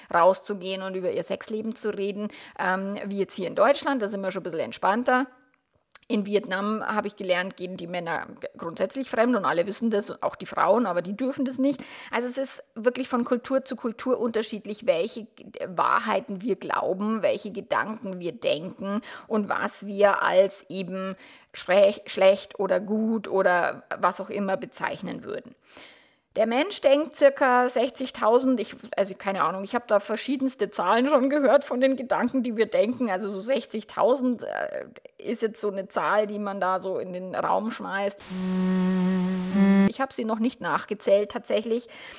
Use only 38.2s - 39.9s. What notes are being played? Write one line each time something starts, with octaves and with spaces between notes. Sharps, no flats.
F#3
G3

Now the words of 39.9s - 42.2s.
Ich habe sie noch nicht nachgezählt tatsächlich.